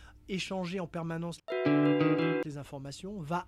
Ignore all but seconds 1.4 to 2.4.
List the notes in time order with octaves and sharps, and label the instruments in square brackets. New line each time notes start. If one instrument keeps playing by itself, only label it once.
[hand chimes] F#4 B4 E5
[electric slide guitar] D3 [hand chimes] D4
[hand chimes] F#4 B4
[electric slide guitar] D#3 [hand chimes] D4
[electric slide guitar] E3 [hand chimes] F#4 B4